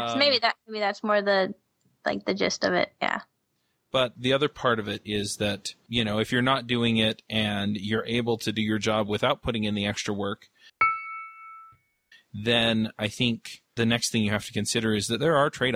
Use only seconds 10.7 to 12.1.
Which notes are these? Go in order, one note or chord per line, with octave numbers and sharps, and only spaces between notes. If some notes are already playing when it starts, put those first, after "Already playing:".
E6 C#7